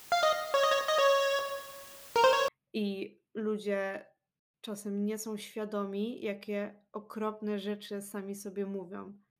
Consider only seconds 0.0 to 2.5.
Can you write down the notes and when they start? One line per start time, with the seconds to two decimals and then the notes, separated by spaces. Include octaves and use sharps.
0.12 F5
0.23 D#5
0.54 C#5
0.63 D#5
0.72 C#5
0.88 D#5
0.98 C#5
2.16 A#4
2.24 C5
2.33 C#5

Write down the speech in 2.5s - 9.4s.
I ludzie czasem nie są świadomi, jakie okropne rzeczy sami sobie mówią.